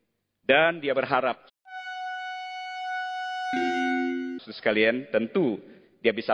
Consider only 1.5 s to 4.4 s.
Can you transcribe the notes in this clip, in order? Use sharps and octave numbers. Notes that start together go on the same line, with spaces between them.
F#5
C4 F4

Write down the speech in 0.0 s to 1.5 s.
Dan dia berharap,